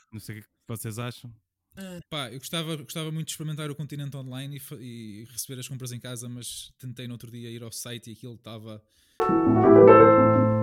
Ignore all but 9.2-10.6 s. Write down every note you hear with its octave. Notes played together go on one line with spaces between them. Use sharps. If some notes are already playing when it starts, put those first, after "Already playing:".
Already playing: F#4 A4
E3
A2
F#4
A2 E4 G4
G4 B4
E3
A4 C5
E3 A4 C5
A2
A2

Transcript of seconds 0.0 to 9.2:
Não sei o que vocês acham. Pá, eu gostava, gostava muito de experimentar o continente online e, e receber as compras em casa, mas tentei no outro dia ir ao site e aquilo estava